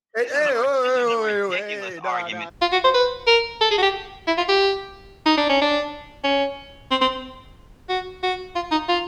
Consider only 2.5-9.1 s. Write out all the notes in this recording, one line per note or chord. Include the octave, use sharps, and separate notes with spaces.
F4
F#4
C5
B4
A#4
A4
G#4
F#4
G4
E4
F4
G4
D#4
D4
C#4
D4
C#4
C4
C4
F#4
F#4
F4
D#4
F4